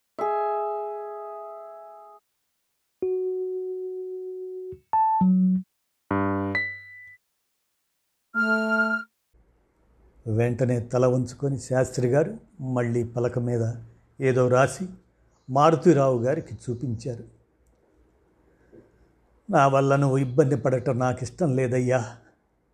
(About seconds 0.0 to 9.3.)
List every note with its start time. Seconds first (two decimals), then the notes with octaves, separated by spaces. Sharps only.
0.19 G#4 E5
3.02 F#4
4.93 A5
5.21 F#3
6.11 G2
6.55 B6
8.36 A3 F6